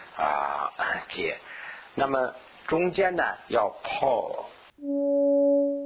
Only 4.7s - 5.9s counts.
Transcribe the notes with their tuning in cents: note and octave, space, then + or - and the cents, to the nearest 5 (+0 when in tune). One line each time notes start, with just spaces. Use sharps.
C#4 +30